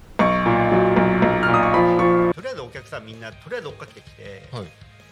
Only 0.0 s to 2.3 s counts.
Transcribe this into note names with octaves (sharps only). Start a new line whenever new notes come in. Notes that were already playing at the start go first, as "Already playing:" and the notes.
B1 C#6
A#2
F#3
B1
B1
F6
A#2
D#6
C#6
F3 B5
F3 C#6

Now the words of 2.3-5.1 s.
とりあえずお客さんみんなとりあえず追っかけてきて、はい